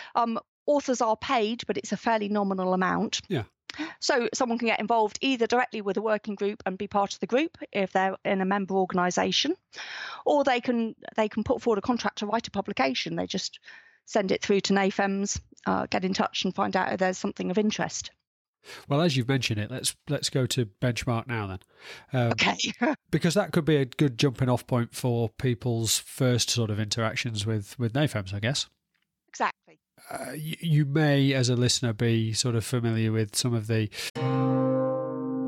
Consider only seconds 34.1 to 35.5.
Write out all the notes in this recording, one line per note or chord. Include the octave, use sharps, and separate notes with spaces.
C3 D#3